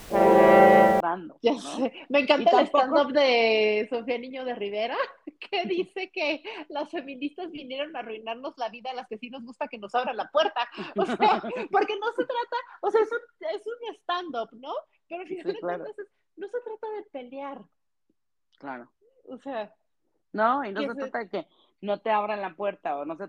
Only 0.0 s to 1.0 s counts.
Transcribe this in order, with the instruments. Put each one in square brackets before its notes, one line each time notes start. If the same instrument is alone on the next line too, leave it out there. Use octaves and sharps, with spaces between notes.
[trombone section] E2 A2 F3 G3